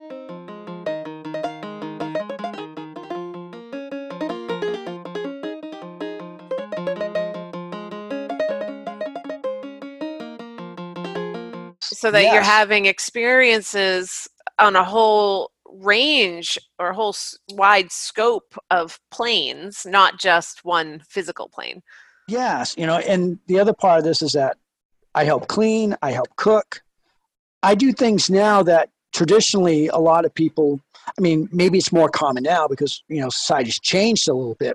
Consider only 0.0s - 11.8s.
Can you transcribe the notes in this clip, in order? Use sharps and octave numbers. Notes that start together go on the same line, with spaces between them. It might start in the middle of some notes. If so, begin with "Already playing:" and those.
Already playing: D#4
C4
F3
G#3
F3
D#3 D#5
D#3
D#3
D#5
D#3 F5
G#3
D#3
D#3 F5
D#5
G#3
C#5
G#3
F5
G4
D#3 G#4
D#3 G#4
D#3 F4
G4
F3 F4
F3
A#3
C#4
C#4
F3
D#4
A#3 F4
F3 A#4
G#4
A#3
G4
F3 F4
F3
G#4
C#4
D#4 G#4
D#4
G4
F3
D#4 G#4
F3
F3
C5
G#3 C#5
D#5
F3
C#5
G#3 D#5
F3 D#5
F3
F3
G#3
G#3
C#4
C#4 F5
D#5
G#3 C#5
D#5
C#4
G#3 F5
D#5
C#4
F5
C#4
D#5
G#3 C5
C#4
C#4
D#4
A#3
A#3
F3
F3
F3
G4
F3 G#4
A#3
F3